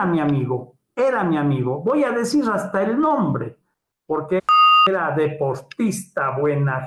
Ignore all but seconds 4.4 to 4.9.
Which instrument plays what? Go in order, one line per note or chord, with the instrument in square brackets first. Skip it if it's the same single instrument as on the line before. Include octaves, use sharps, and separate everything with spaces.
[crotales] D#6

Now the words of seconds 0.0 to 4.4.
mi amigo, era mi amigo, voy a decir hasta el nombre, porque